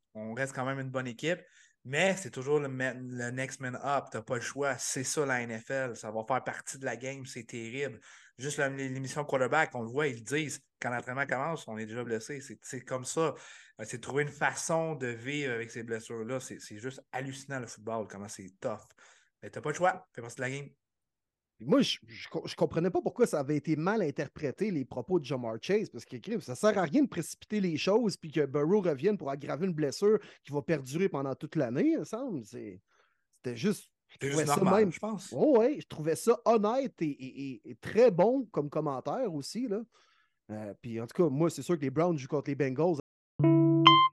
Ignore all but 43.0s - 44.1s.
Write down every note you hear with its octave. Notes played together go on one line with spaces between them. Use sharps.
D3 E4
C6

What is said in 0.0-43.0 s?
On reste quand même une bonne équipe. Mais c'est toujours le, next man up. Tu n'as pas le choix. C'est ça la NFL. Ça va faire partie de la game. C'est terrible. Juste l'émission quarterback, on le voit, ils le disent. Quand l'entraînement commence, on est déjà blessé. C'est comme ça. Euh, C'est trouver une façon de vivre avec ces blessures-là. C'est juste hallucinant le football, comment c'est tough. Mais t'as pas le choix. Fais partie de la game. Moi, je, je, co- je comprenais pas pourquoi ça avait été mal interprété, les propos de Jamar Chase, parce que crime, ça sert à rien de précipiter les choses puis que Burrow revienne pour aggraver une blessure qui va perdurer pendant toute l'année, il me semble. C'est- C'était juste. je trouvais juste ça normal, même- je pense. Oh, ouais, je trouvais ça honnête et, et- et- et très bon comme commentaire aussi. Là. Euh, puis en tout cas, moi, c'est sûr que les Browns jouent contre les Bengals